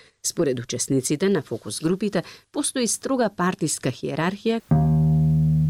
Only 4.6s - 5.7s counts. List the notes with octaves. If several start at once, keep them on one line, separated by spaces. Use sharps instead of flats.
D#2